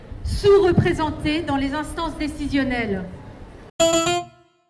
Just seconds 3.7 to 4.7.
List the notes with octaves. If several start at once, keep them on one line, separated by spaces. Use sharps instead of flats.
E4
E4
F4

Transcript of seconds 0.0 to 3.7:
sous-représentées dans les instances décisionnelles.